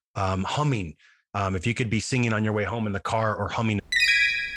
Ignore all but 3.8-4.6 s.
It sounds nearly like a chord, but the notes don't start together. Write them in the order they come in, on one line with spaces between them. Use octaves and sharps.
B6 A#6 D#7 D7 G#6